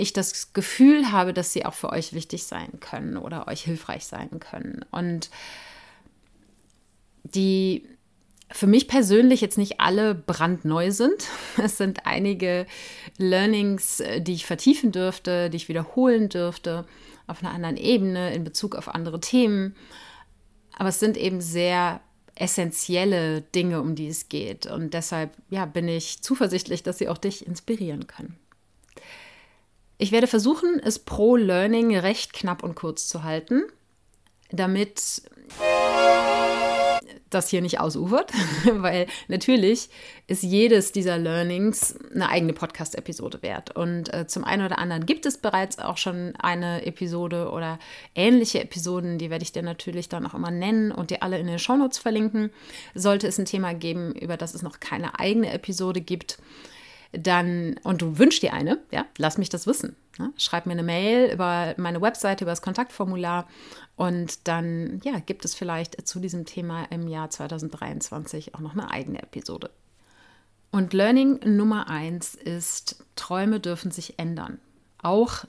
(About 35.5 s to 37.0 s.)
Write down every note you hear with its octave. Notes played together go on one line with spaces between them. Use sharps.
A#3 F4 G#4 C5 D#5
C#5 F5
C#5 F5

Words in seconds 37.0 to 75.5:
das hier nicht ausufert, weil natürlich ist jedes dieser Learnings eine eigene Podcast-Episode wert. Und äh, zum einen oder anderen gibt es bereits auch schon eine Episode oder ähnliche Episoden, die werde ich dir natürlich dann auch immer nennen und dir alle in den Shownotes verlinken. Sollte es ein Thema geben, über das es noch keine eigene Episode gibt, dann, und du wünschst dir eine, ja, lass mich das wissen. Ja? Schreib mir eine Mail über meine Webseite, über das Kontaktformular und dann, ja, gibt es vielleicht zu diesem Thema im Jahr 2023 auch noch eine eigene Episode. Und Learning Nummer eins ist, Träume dürfen sich ändern, auch